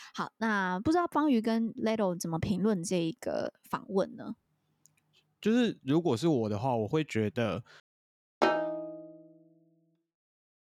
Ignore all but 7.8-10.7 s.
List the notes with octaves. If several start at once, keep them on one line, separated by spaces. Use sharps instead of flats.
E3 D#4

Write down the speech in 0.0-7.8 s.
好，那不知道方瑜跟 Leto 怎么评论这一个访问呢？就是如果是我的话，我会觉得，